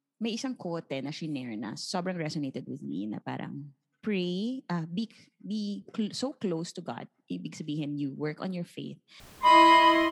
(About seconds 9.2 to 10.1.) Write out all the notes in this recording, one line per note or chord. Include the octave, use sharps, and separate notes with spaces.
E4 D#5 B5 C6